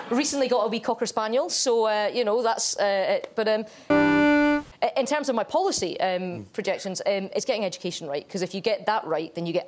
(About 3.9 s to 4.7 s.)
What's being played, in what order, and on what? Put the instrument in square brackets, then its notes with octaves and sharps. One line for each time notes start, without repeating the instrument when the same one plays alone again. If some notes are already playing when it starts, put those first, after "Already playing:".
Already playing: [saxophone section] G2 E3 G3 D4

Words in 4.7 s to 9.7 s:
in terms of my policy um, mm. projections, um, it's getting education right because if you get that right, then you get